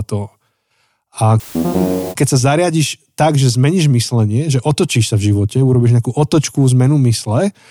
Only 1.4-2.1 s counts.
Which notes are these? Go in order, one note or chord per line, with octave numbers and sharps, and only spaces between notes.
E2
F3
F#2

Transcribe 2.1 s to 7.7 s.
keď sa zariadiš tak, že zmeníš myslenie, že otočíš sa v živote, urobíš nejakú otočku, zmenu mysle,